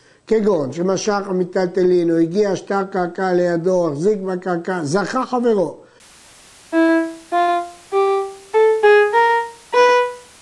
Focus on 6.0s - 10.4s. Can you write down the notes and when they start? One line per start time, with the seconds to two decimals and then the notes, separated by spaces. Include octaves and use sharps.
6.73 E4
7.33 F4
7.93 G4
8.54 A4
8.83 G#4
9.14 A#4
9.74 B4